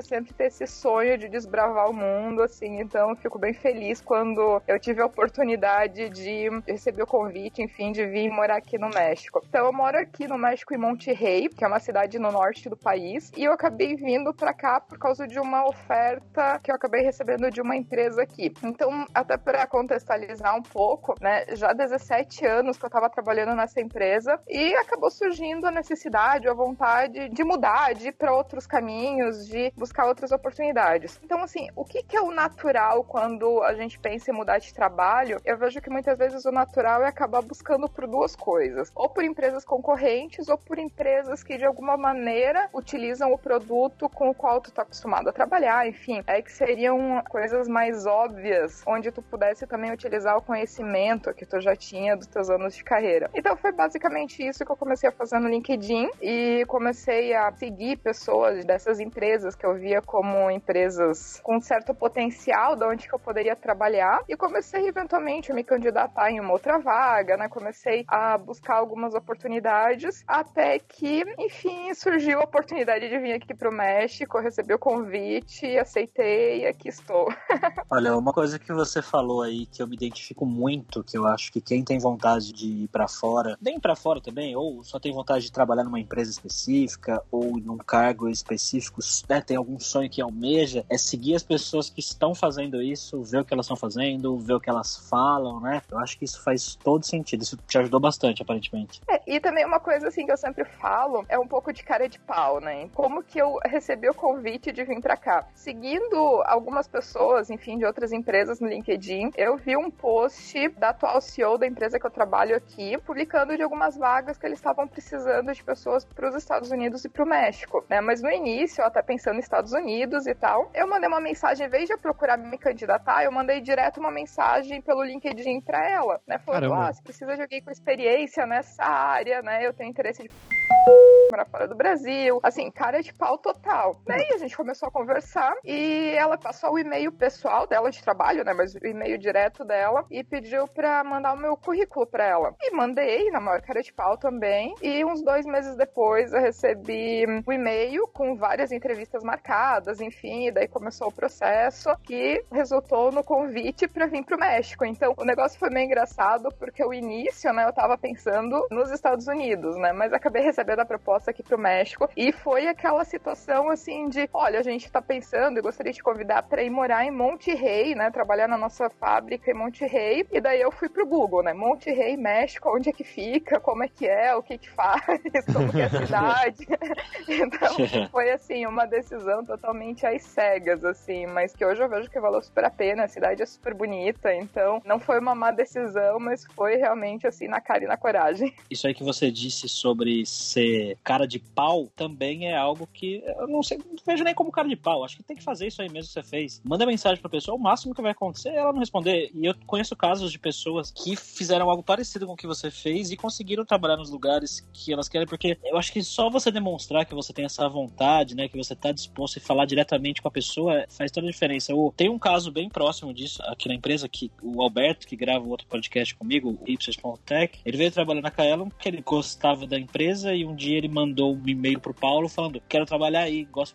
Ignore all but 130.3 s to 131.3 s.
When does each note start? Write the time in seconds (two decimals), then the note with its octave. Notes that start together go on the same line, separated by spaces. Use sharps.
130.51 C7
130.70 F#5
130.87 B4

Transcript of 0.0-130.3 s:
sempre ter esse sonho de desbravar o mundo, assim, então eu fico bem feliz quando eu tive a oportunidade de receber o convite, enfim, de vir morar aqui no México. Então eu moro aqui no México em Monterrey, que é uma cidade no norte do país, e eu acabei vindo para cá por causa de uma oferta que eu acabei recebendo de uma empresa aqui. Então, até para contextualizar um pouco, né? Já 17 anos que eu estava trabalhando nessa empresa e acabou surgindo a necessidade, a vontade de mudar, de ir para outros caminhos, de buscar outras oportunidades. Então, assim, o que, que é o natural quando a gente pensa em mudar de trabalho? Eu vejo que muitas vezes o natural é acabar buscando por duas coisas: ou por empresas concorrentes, ou por empresas que de alguma maneira utilizam o produto com o qual tu tá acostumado a trabalhar, enfim, é que seriam coisas mais óbvias, onde tu pudesse também utilizar o conhecimento que tu já tinha dos teus anos de carreira. Então foi basicamente isso que eu comecei a fazer no LinkedIn e comecei a seguir pessoas dessas empresas que eu via como empresas com certo potencial de onde que eu poderia trabalhar e comecei eventualmente a me candidatar em uma outra vaga, né? Comecei a buscar algumas oportunidades até que, enfim, surgiu a oportunidade de vir aqui pro México, recebi o convite, aceitei e aqui estou. Olha, uma coisa que você falou aí que eu me identifico muito, que eu acho que quem tem vontade de ir para fora, bem para fora também, ou só tem vontade de trabalhar numa empresa específica ou num cargo específico, né, tem algum sonho que almeja, é seguir as pessoas que estão fazendo isso, ver o que elas estão fazendo, ver o que elas falam, né? Eu acho que isso faz todo sentido. Isso te ajudou bastante, aparentemente. É, e também uma coisa assim que eu sempre falo é um pouco de cara de pau, né? Como que eu recebi o convite de vir para cá? Seguindo algumas pessoas, enfim, de outras empresas no LinkedIn, eu vi um post da atual CEO da empresa que eu trabalho aqui, publicando de algumas vagas que eles estavam precisando de pessoas para os Estados Unidos e para o México, né? Mas no início, eu até pensando nos Estados Unidos e tal, eu mandei uma mensagem, em vez de eu procurar me candidatar, eu mandei direto uma mensagem pelo LinkedIn para ela, né? Falando, ah, você precisa de alguém com experiência nessa área, né? Eu tenho interesse de